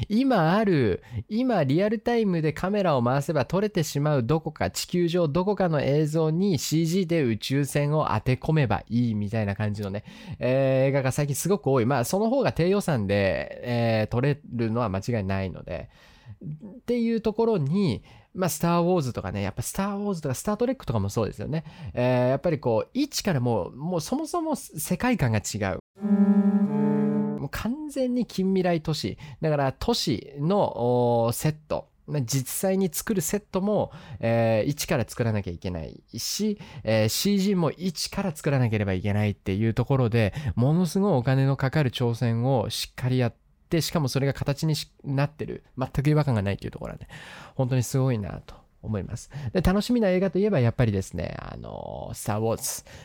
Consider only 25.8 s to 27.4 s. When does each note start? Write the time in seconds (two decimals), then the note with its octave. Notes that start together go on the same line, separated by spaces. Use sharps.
26.00 G3 G#3
26.69 D3 G#3